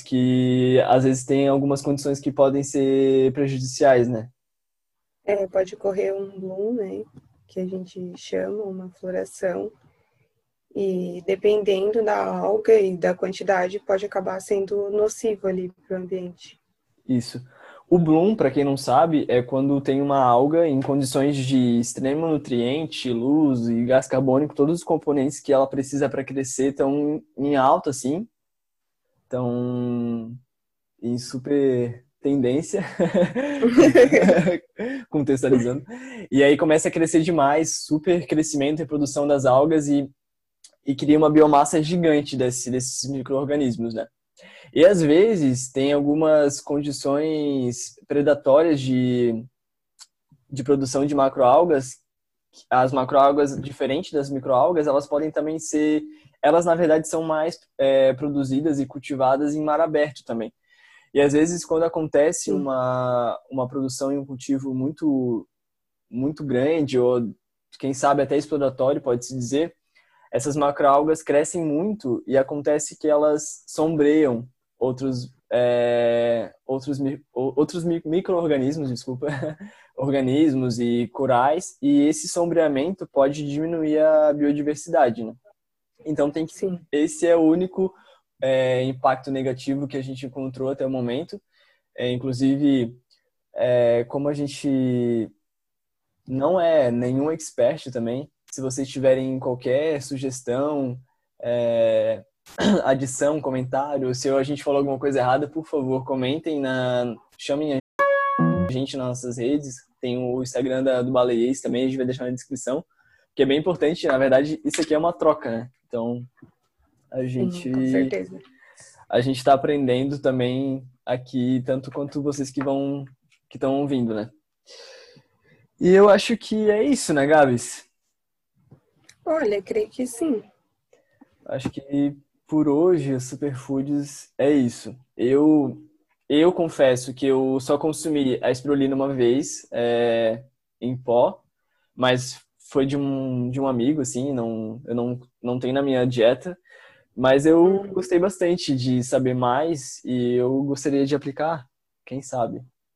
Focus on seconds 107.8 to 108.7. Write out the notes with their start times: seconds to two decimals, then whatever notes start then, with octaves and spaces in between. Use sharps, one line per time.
107.99 C#5
108.39 E3 B3
108.53 F#2 F3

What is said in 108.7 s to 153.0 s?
gente nas nossas redes. Tem o Instagram da, do Baleiês também, a gente vai deixar na descrição, que é bem importante. Na verdade, isso aqui é uma troca, né? Então, a gente. Com certeza. A gente está aprendendo também aqui, tanto quanto vocês que vão que estão ouvindo, né? E eu acho que é isso, né, Gabs? Olha, creio que sim. Acho que por hoje Superfoods é isso. Eu eu confesso que eu só consumi a espirulina uma vez é, em pó, mas foi de um, de um amigo, assim, não, eu não, não tenho na minha dieta. Mas eu gostei bastante de saber mais e eu gostaria de aplicar, quem sabe,